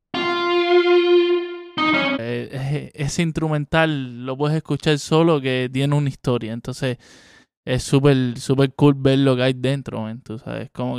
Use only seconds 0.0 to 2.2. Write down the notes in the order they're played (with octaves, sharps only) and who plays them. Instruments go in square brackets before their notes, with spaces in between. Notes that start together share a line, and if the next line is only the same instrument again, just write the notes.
[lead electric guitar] F4
D#4
C#4